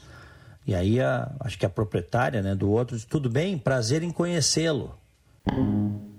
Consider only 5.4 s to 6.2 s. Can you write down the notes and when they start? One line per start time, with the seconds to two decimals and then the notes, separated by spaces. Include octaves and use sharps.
5.47 G2
5.52 C#3
5.57 C3
5.62 G#2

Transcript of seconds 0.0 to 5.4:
E aí, a, acho que a proprietária né, do outro disse: tudo bem, prazer em conhecê-lo.